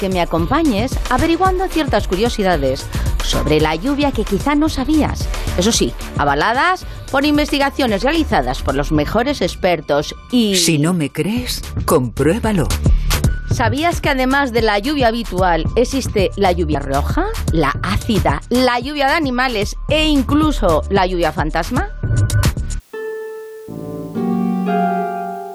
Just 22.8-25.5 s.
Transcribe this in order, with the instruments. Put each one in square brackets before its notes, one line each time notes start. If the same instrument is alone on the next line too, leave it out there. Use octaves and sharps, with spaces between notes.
[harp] A4
[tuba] A1 [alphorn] D3
[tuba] F#3 [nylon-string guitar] A#3 F#4 [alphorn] G4
[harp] G#4 F5 G5